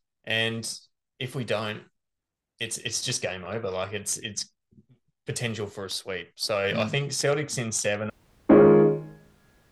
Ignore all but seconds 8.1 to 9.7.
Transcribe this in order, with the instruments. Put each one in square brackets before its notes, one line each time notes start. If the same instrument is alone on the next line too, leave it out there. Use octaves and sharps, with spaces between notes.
[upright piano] D#3 G#3 C#4 F4